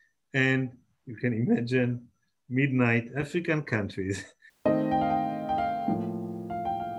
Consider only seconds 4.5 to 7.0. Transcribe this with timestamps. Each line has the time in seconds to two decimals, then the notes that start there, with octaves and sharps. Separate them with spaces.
4.65 D#3 A3 C4 D#5
4.91 G5
5.01 F5
5.10 G5
5.49 G5
5.58 F5
5.88 A2 F3 A#3
6.50 F5
6.65 G5
6.80 F5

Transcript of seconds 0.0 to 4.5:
and you can imagine midnight African countries.